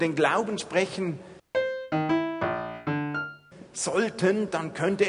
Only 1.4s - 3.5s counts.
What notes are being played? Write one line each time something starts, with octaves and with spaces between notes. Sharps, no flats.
C5
D#3
E4
A#1
D3
F6